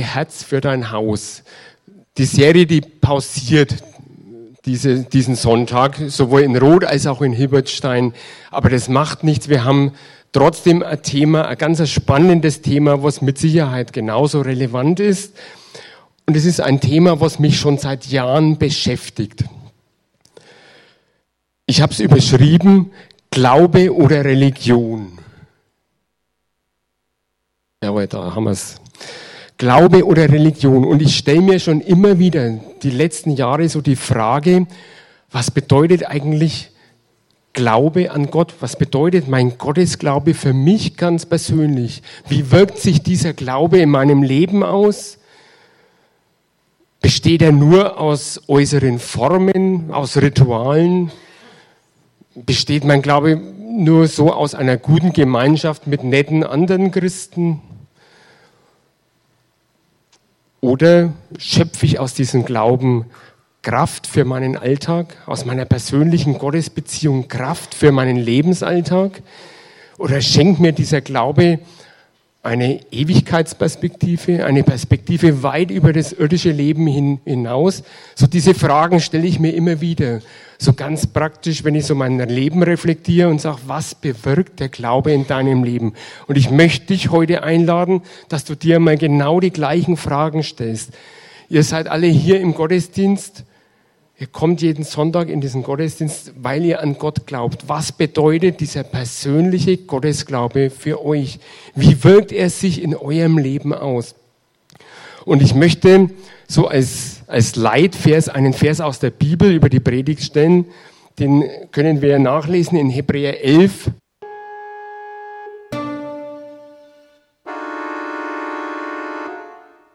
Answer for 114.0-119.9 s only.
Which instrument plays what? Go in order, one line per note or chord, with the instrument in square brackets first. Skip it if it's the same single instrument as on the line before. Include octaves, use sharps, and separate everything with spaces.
[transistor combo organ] G#4
[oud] D4
[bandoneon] D4 D#4 F4 F#4 G#4 A4